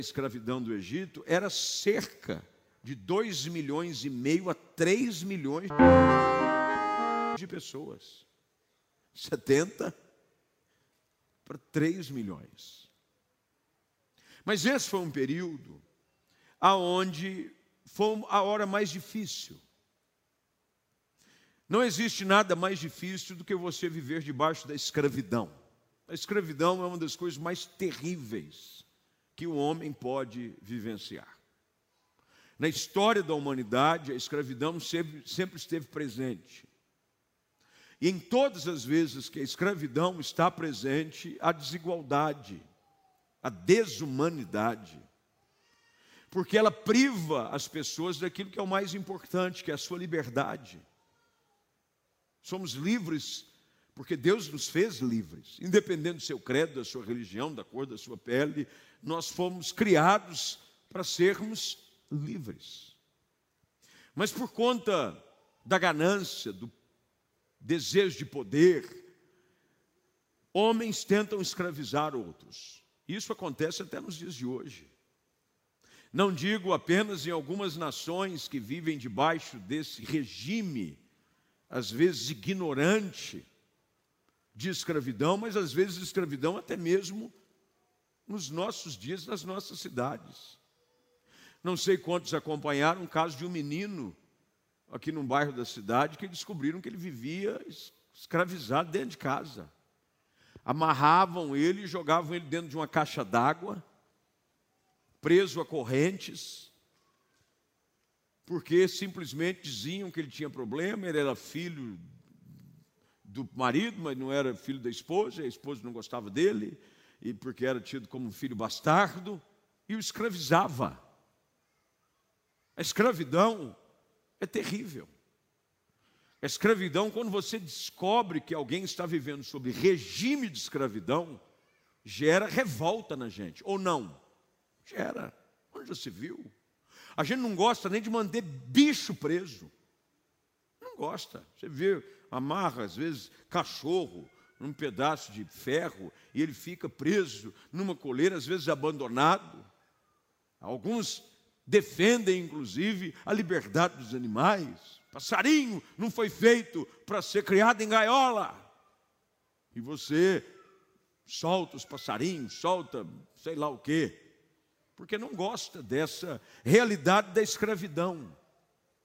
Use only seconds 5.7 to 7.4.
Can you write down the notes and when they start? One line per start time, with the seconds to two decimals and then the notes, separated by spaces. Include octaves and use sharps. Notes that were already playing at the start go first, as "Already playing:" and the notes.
Already playing: D3
5.79 F2 C4
6.08 G4
6.39 D#4
6.68 G#4
6.97 A#3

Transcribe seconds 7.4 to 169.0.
de pessoas. 70 para 3 milhões. Mas esse foi um período aonde foi a hora mais difícil. Não existe nada mais difícil do que você viver debaixo da escravidão. A escravidão é uma das coisas mais terríveis que o homem pode vivenciar. Na história da humanidade, a escravidão sempre, sempre esteve presente. E em todas as vezes que a escravidão está presente, a desigualdade, a desumanidade. Porque ela priva as pessoas daquilo que é o mais importante, que é a sua liberdade. Somos livres porque Deus nos fez livres, independente do seu credo, da sua religião, da cor da sua pele, nós fomos criados para sermos livres. Mas por conta da ganância, do desejo de poder, homens tentam escravizar outros. Isso acontece até nos dias de hoje. Não digo apenas em algumas nações que vivem debaixo desse regime, às vezes ignorante, de escravidão, mas às vezes escravidão até mesmo nos nossos dias, nas nossas cidades. Não sei quantos acompanharam o caso de um menino aqui num bairro da cidade que descobriram que ele vivia escravizado dentro de casa. Amarravam ele e jogavam ele dentro de uma caixa d'água, preso a correntes, porque simplesmente diziam que ele tinha problema, ele era filho do marido, mas não era filho da esposa, a esposa não gostava dele, e porque era tido como um filho bastardo, e o escravizava. A escravidão é terrível. A escravidão, quando você descobre que alguém está vivendo sob regime de escravidão, gera revolta na gente, ou não? Gera. Onde já se viu? A gente não gosta nem de manter bicho preso. Não gosta. Você vê, amarra, às vezes, cachorro num pedaço de ferro e ele fica preso numa coleira, às vezes abandonado. Alguns defendem, inclusive, a liberdade dos animais. Passarinho não foi feito para ser criado em gaiola. E você solta os passarinhos, solta sei lá o quê, porque não gosta dessa realidade da escravidão.